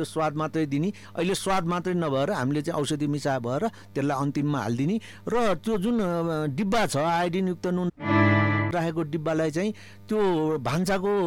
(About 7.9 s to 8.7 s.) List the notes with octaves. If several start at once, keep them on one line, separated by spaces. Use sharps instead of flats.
G#2 D3 D4 E4